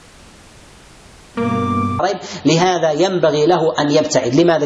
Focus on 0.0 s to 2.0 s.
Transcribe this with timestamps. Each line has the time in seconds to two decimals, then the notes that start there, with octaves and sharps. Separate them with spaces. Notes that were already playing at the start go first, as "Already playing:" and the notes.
1.37 G2 B2 A#3 D6